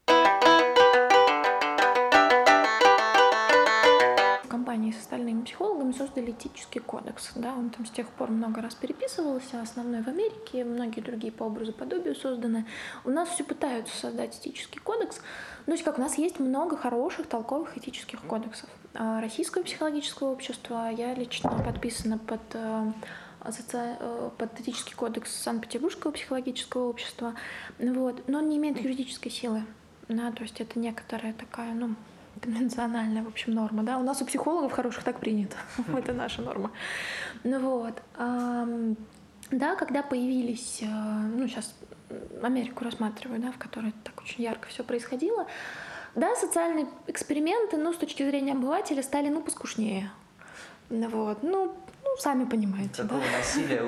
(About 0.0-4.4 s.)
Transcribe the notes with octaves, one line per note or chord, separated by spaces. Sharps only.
B3 E4
G3
B3 E4
B3
G4 B4
B3
G4 B4
D3
G3 B3
D3
G3 B3
B3
D4 G4 E5
B3
D4 G4 E5
A3
G4 B4
A3
G4 B4
A3
D4 B4
A3
D4 B4
B2
G3 B3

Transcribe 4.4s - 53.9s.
в компании с остальными психологами создали этический кодекс. Да, он там с тех пор много раз переписывался, основной в Америке, многие другие по образу подобию созданы. У нас все пытаются создать этический кодекс. Ну, то есть как у нас есть много хороших, толковых этических кодексов. А Российское психологическое общество, я лично подписана под э, э, под этический кодекс Санкт-Петербургского психологического общества, вот, но он не имеет юридической силы, да, то есть это некоторая такая, ну, конвенциональная, в общем, норма, да, у нас у психологов хороших так принято, это наша норма, ну вот, да, когда появились, э, ну, сейчас Америку рассматриваю, да, в которой так очень ярко все происходило, да, социальные эксперименты, ну, с точки зрения обывателя, стали, ну, поскушнее. Вот, ну, ну, сами понимаете. Какого да? насилия